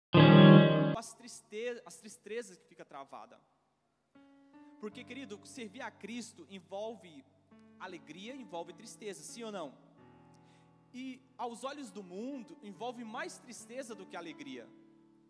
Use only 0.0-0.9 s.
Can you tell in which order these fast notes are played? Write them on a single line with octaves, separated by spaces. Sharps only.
F3 D#3 C#4 G3